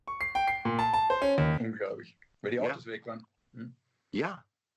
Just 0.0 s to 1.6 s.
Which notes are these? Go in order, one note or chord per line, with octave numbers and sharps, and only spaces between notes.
C#6
C7
G5
C7
A#2
A5
A5
C5
C#4
D#2